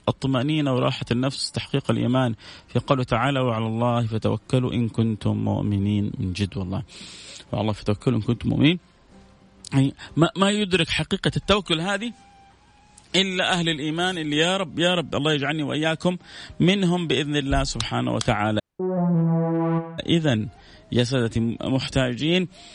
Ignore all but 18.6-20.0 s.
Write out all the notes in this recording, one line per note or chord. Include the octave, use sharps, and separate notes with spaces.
F#3
F3
E3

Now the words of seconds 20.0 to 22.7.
اذا يا سادتي محتاجين